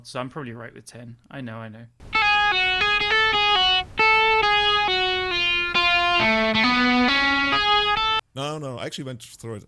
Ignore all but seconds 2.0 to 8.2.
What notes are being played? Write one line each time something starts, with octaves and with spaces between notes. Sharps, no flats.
A4
G#4
F#4
G#4
G#4
A4
G#4
F#4
A4
G#4
F#4
F4
F4
A3
A3
B3
C#4
G#4
A4